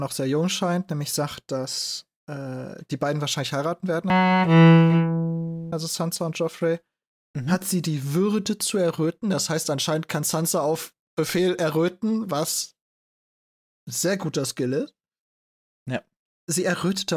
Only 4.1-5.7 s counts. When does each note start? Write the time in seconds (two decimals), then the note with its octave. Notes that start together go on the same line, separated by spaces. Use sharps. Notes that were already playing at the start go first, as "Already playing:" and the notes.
Already playing: F#3
4.47 E3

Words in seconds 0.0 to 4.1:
noch sehr jung scheint, nämlich sagt, dass äh, die beiden wahrscheinlich heiraten werden,